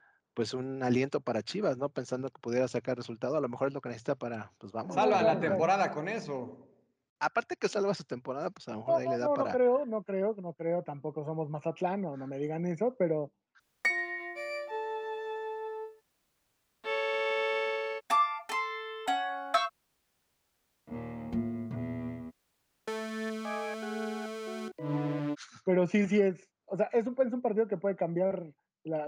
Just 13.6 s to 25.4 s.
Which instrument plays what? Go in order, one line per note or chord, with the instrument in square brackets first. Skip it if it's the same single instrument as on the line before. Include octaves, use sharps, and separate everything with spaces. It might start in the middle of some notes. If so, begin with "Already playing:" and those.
[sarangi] F4 [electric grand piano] A#6 C#7
[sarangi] D5 [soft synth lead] D7
[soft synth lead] A4 [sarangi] A5
[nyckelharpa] A4 C#5
[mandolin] F5 A5 D6
A4 C6
C#4 F#5
F5 C#6 E6 G6
[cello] D#2 A#2
[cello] A2 [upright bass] A#3 F4
[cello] E2 [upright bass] A#2
[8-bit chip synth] A3 [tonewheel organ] A5
[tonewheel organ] D#5 G#5 D6
G#4 F#5
F#4
[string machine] D3 [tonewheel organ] D#4 B4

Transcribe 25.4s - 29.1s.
pero sí, sí es, o sea, es un, es un partido que puede cambiar la,